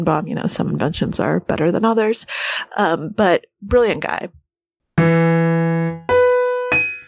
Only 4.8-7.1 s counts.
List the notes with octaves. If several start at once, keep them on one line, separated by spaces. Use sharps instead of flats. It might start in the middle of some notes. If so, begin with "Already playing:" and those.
E3
B4
D#7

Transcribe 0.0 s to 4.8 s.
bomb. You know, some inventions are better than others, um, but brilliant guy.